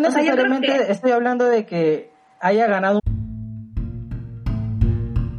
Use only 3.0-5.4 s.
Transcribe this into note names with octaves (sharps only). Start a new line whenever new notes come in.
A2
A#2
A#2
A2
A#2
A#2